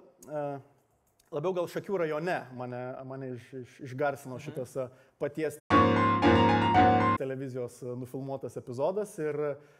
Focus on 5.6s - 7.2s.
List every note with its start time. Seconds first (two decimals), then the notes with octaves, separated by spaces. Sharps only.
5.70 G#2 F3 A#3 C#4 C#6
5.96 C6
6.22 G#2 F3 A#3 C#4 G#5
6.35 A#5
6.49 G#5
6.62 A#5
6.74 G#2 F3 A#3 C#4 F#5
7.00 C6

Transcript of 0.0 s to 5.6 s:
a, labiau gal Šakių rajone mane, mane iš, iš, išgarsino šitas a, paties